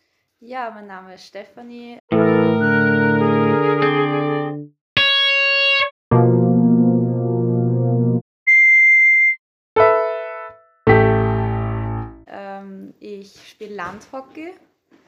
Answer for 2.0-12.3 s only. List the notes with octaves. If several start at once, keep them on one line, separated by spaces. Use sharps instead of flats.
A2 E3 A4 A#4
D3 F#6
G#4
C4 A4 D5
C#5
B2 F3 A#3
C7
A4 B4 E5
A1 A3 G4 B6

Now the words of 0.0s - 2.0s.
Ja, mein Name ist Stefanie.